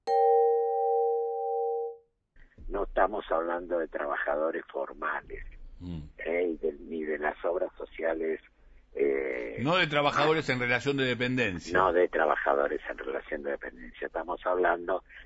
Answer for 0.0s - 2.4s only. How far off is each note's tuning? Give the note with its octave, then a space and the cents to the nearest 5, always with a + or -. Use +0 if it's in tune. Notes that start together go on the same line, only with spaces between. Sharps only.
A#4 +0 C#5 +0 G5 +0